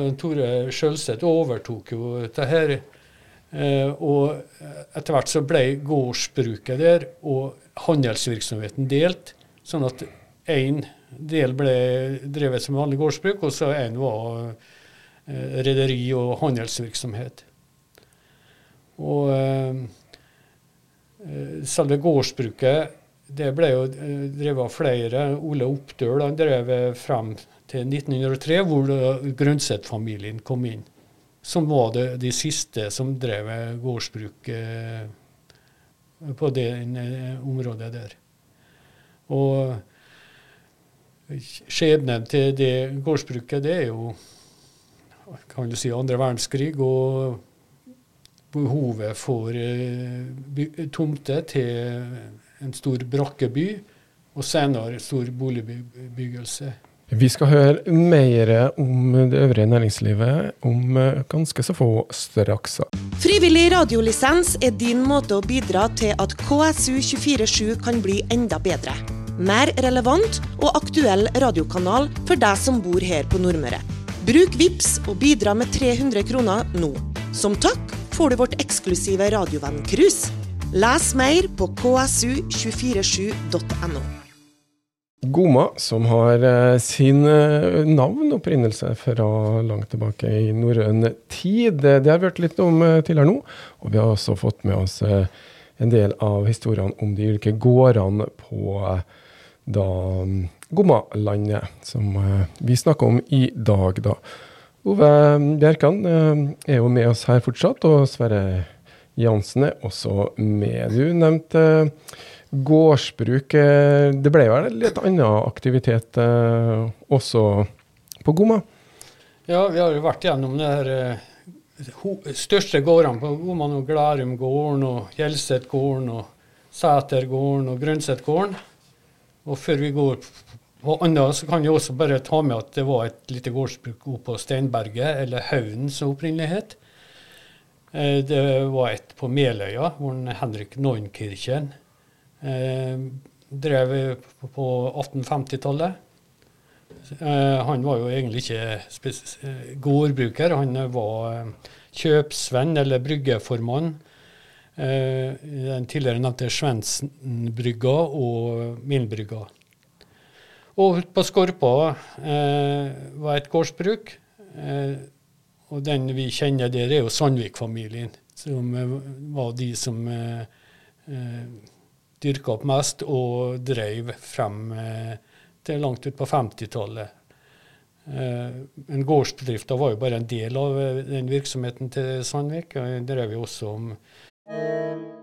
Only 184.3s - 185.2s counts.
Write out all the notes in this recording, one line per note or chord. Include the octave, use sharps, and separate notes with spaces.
D#3 A3 E4 D#5 G#5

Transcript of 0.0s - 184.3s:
Tore Sjølseth, overtok jo dette her. Og etter hvert så ble gårdsbruket der og handelsvirksomheten delt, sånn at én del ble drevet som vanlig gårdsbruk, og så en var eh, rederi og handelsvirksomhet. Og eh, eh, selve gårdsbruket det ble jo drevet av flere. Ole Oppdøl han drev frem til 1903, hvor Grønseth-familien kom inn. Som var det, de siste som drev gårdsbruk på det området der. Og skjebnen til det gårdsbruket, det er jo kan du si andre verdenskrig og behovet for eh, tomter til en stor brakkeby, og senere stor boligbyggelse. Vi skal høre mer om det øvrige næringslivet om eh, ganske så få straks. Frivillig radiolisens er din måte å bidra til at KSU247 kan bli enda bedre. Mer relevant og aktuell radiokanal for deg som bor her på Nordmøre. Bruk VIPS og bidra med 300 kroner nå. Som takk får du vårt eksklusive radiovenn-cruise. Les mer på ksu247.no. Goma, som har eh, sin eh, navn opprinnelse fra langt tilbake i norrøn tid. Det har vi hørt litt om eh, tidligere nå, og vi har også fått med oss eh, en del av historiene om de ulike gårdene på eh, da mm, Gommalandet, som eh, vi snakker om i dag, da. Ove Bjerkan eh, er jo med oss her fortsatt, og Sverre Jansen er også med. Du nevnte eh, gårdsbruk. eh, Det ble vel litt annen aktivitet også på Gomma? Ja, vi har jo vært gjennom det her største gårdene på Goman og Glærumgården og Gjelsetgården og Sætergården og Grønsetgården. Og før vi går på andre, så kan jeg også bare ta med at det var et lite gårdsbruk oppe på Steinberget, eller Haugen som opprinnelig het. Eh, Det var et på Meløya, hvor Henrik Neunkirchen eh, drev på 1850-tallet. Eh, han var jo egentlig ikke gårdbruker, han var kjøpsvenn eller bryggeformann den tidligere nevnte Svendsen-brygga og Milbrygga. Og på Skorpa eh, var et gårdsbruk. Eh, og den vi kjenner der, er jo Sandvik-familien, som eh, var de som eh, eh, dyrka opp mest og drev frem eh, til langt ut på 50-tallet. Eh, men gårdsbedrifta var jo bare en del av eh, den virksomheten til Sandvik. og drev jo også om-